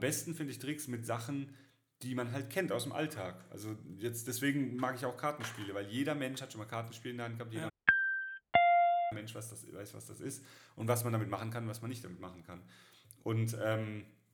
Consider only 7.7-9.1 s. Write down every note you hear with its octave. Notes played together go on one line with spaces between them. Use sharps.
G6
F5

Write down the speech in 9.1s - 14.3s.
Mensch was das, weiß, was das ist und was man damit machen kann, was man nicht damit machen kann. Und ähm,